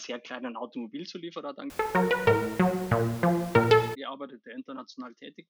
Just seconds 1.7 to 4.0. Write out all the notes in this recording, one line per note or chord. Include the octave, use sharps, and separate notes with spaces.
A4
F#3 A#4
B4
A2 A#4
F#3
A#2
F3
A#2 A#4
A4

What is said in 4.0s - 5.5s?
gearbeitet, der international tätig